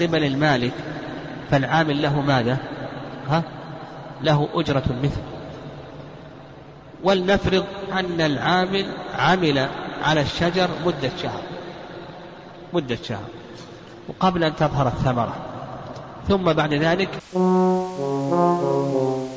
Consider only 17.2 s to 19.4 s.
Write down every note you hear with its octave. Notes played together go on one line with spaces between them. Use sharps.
F#3
C#3
F3
C#3
C3